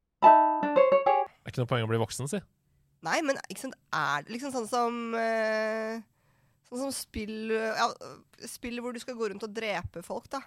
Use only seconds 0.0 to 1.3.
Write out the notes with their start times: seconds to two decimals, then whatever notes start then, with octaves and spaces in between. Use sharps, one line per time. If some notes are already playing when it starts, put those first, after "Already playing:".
0.22 D#4 E5 A5 B5
0.63 D4
0.76 C5 C#5
0.92 C#5
1.06 G4 G#4 C#5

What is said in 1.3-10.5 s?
Det er ikke noe poeng å bli voksen, si. Nei, men ikke sant, er det liksom sånn som eh, Sånn som spill ja, Spill hvor du skal gå rundt og drepe folk, da.